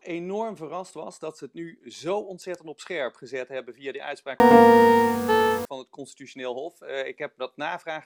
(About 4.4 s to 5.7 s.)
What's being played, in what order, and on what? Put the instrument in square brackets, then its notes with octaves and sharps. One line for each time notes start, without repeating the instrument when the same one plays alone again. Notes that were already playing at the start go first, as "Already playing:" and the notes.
Already playing: [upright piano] A#3 B3 [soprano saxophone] A#4
[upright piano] A#3
[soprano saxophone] A4